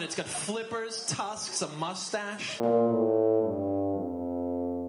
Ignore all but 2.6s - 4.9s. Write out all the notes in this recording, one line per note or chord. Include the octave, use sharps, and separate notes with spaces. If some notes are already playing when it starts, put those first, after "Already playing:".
Already playing: A#2
A2
G2
F2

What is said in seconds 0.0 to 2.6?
It's got flippers, tusks, a mustache.